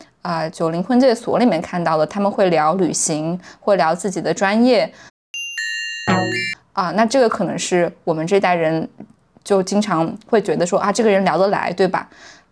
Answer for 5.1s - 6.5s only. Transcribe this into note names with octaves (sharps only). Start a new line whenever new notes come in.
F7
A6 A#6
A#2 E3 F#3 A#6
A6 C7 D7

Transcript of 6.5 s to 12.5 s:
啊。那这个可能是我们这代人就经常会觉得说啊，这个人聊得来，对吧？